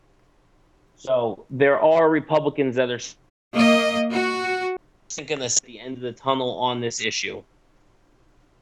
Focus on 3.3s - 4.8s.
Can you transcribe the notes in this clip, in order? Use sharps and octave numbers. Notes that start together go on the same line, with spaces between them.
A#3 D#5
F#4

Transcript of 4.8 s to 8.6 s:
sinking us at the end of the tunnel on this issue,